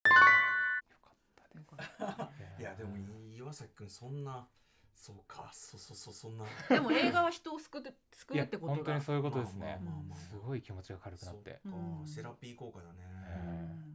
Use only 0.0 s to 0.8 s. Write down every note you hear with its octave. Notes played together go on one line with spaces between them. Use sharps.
A6
C6
F#6
C#6
B6